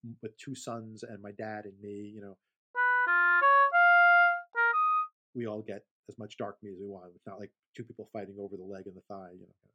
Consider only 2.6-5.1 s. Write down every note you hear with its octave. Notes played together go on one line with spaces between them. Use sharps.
B4
F4
C#5
F5
A#4
D#6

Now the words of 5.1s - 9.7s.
we all get as much dark meat as we want. It's not like two people fighting over the leg and the thigh, you know, kind